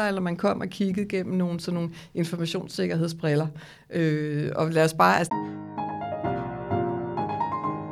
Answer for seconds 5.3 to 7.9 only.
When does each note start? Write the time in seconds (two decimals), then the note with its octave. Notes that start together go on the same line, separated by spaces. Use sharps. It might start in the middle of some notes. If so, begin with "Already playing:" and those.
5.31 G#2 D#3 A#5
5.77 G#2 D#3 G#5
5.89 G#5
6.01 F5
6.12 D#5
6.23 C2 A#2 F3 F5
6.70 C2 A#2 F3 F5
7.17 G#2 D#3 G#5
7.29 G#5
7.40 A#5
7.52 C6
7.64 G#2 D#3 C6